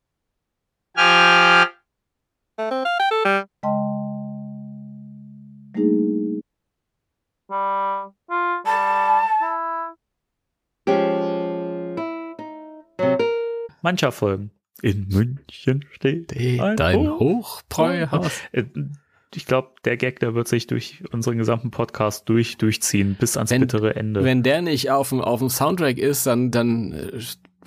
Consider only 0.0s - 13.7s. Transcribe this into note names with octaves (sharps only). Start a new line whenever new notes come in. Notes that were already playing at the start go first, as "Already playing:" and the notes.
F3 G4 G#5 F6
A3
C4
F5
G5
A4
G3
C#3 G#3 D#5 G5 A5 C6
G3 A3 A#3 D4 D#4 G#4
G3
F4
G3 A5
E4
F3 G#3 C#4 G4
E4
D#4
C3 F#3
A#4